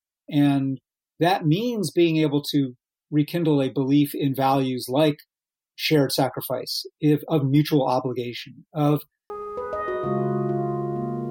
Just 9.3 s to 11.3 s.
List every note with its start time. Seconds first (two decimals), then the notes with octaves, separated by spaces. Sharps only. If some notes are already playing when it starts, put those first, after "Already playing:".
Already playing: G#4
9.57 B4
9.73 D#5
9.88 F#4
10.03 C#3 G#3 F4
10.49 F4
10.96 A#3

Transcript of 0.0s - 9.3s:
and that means being able to rekindle a belief in values like shared sacrifice, if, of mutual obligation, of